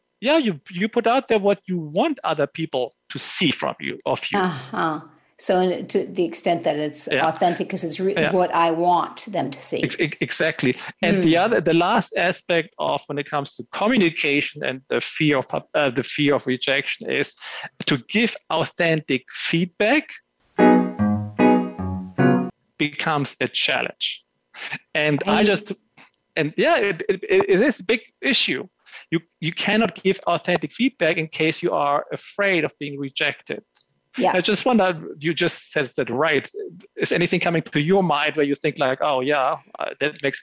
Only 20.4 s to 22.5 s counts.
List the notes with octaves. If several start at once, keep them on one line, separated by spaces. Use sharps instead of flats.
F#3 B3 D#4 G#4
G#2
F#3 B3 D#4 G#4
F#2
C#3 F#3 B3 F4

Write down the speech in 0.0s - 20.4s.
yeah, you you put out there what you want other people to see from you of you. Uh-huh. So to the extent that it's yeah. authentic, because it's re- yeah. what I want them to see. Exactly. And mm. the other, the last aspect of when it comes to communication and the fear of uh, the fear of rejection is to give authentic feedback